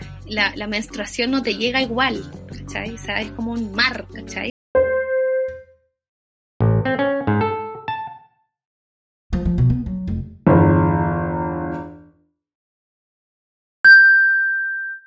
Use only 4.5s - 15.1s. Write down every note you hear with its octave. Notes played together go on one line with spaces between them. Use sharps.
C5
A1
C4
C#4
G#2
A4
A5
F3
F3
B2
B3
F#3
F1
G1 E2
G6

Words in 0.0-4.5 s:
la, la, menstruación no te llega igual, ¿cachai? O sea, es como un mar, ¿cachai?